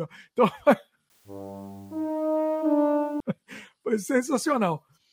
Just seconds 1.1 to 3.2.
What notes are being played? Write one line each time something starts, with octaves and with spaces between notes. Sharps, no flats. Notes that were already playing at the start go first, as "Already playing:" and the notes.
G2
D#4
D4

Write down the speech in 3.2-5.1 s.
foi sensacional.